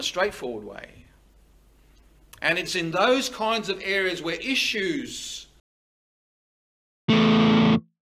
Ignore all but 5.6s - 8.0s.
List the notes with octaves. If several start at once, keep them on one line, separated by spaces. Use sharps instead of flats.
E2 A3